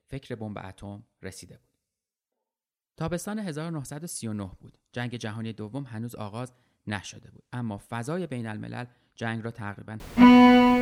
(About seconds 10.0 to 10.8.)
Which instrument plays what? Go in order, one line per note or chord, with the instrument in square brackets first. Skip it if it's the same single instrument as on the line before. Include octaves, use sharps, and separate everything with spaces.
[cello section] B3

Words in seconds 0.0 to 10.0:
فکر بمب اتم رسیده بود. تابستان 1939 بود. جنگ جهانی دوم هنوز آغاز نشده بود اما فضای بین الملل جنگ را تقریبا